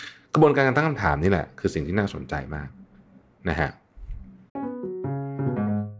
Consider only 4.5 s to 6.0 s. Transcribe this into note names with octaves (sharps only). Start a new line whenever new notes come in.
C#4
B3
F#3
C#3
C#3
B2
G#2
G#2